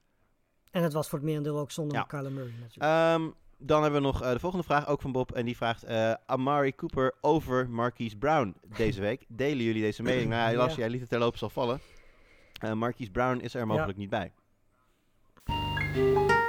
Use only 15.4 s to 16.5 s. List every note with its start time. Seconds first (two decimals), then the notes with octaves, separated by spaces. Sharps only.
15.49 G1 D2 D3 A#5
15.77 G#6 C7
15.94 C3 G4
16.12 G#4 G#5
16.29 A#4